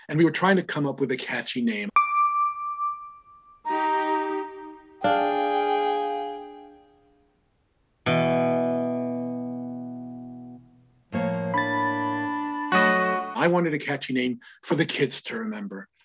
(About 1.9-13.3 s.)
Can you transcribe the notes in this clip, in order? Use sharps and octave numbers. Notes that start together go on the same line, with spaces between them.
D6
D#4 G4 A#5
D4 G#4 F5 G5
B2 E3
A2 F3 A#3 C#5
D4 B5 A6
F#3 A3 F#4 D#5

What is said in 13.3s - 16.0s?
I wanted a catchy name for the kids to remember.